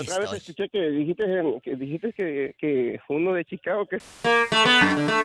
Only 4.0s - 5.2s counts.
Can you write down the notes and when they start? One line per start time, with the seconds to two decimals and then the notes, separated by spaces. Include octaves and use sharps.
4.24 A#3
4.52 A3
4.65 B3
4.81 F#2
4.97 D3
5.08 A3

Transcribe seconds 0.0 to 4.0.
otra vez estoy. escuché que dijiste, en- que, dijiste que, que uno de Chicago que